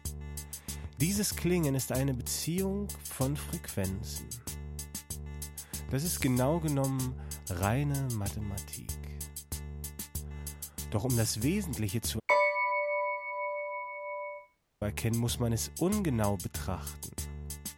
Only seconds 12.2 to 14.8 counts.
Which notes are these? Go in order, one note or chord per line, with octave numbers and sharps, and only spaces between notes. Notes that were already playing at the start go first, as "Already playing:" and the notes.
D5 B5 C#7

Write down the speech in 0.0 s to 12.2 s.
Dieses Klingen ist eine Beziehung von Frequenzen. Das ist genau genommen reine Mathematik. Doch um das Wesentliche zu